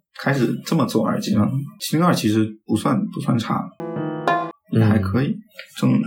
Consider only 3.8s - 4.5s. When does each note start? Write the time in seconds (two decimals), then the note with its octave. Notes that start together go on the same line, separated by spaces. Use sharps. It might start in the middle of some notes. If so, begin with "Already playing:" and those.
Already playing: E3 F3 A3
3.96 D#3
4.27 E3 F4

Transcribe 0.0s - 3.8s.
开始这么做耳机呢？七零二其实不算不算差，